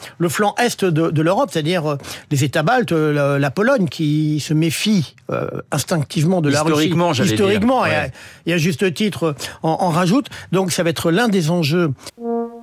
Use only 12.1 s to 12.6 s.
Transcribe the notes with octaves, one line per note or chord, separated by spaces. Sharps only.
A#3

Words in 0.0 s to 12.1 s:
le flanc est de, de l'Europe, c'est-à-dire les États baltes, la, la, Pologne, qui se méfie euh, instinctivement de la Russie, historiquement, ouais. et, à, et, à, juste titre, en, en rajoute. Donc ça va être l'un des enjeux